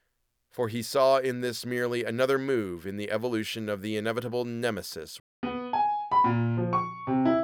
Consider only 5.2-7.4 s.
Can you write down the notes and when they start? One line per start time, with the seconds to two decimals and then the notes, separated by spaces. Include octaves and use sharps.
5.43 B3
5.73 G#5
6.11 B5
6.24 A#2
6.57 F3
6.73 C#6
7.07 C3
7.25 E4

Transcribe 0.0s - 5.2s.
For he saw in this merely another move in the evolution of the inevitable nemesis